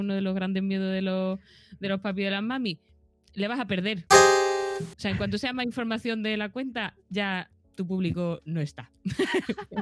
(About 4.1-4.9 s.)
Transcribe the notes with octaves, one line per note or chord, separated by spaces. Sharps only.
G4 G#4 C5 D#5 G#5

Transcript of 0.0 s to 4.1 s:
uno de los grandes miedos de los, de los papis y de las mami. Le vas a perder.